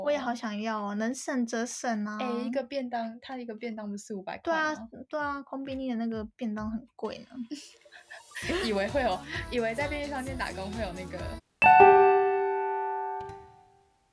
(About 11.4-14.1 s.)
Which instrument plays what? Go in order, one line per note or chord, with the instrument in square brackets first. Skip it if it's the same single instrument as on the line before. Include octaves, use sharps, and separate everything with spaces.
[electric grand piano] F#5 A5 E7
[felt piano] G4